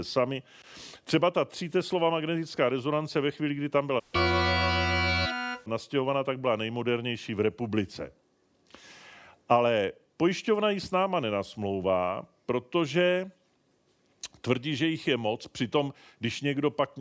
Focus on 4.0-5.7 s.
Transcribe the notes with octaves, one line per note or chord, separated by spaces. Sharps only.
F2 B3 E4 F4 C#5 C#6 D6 F6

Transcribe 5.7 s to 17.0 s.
nastěhovaná, tak byla nejmodernější v republice. Ale pojišťovna ji s náma nenasmlouvá, protože tvrdí, že jich je moc, přitom, když někdo pak